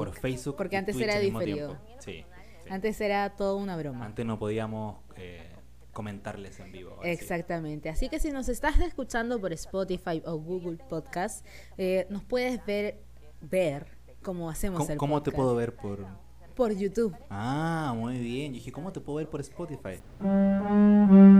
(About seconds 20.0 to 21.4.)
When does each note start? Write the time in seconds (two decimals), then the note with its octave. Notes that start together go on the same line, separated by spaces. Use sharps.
20.22 G3
20.66 G#3
21.10 G3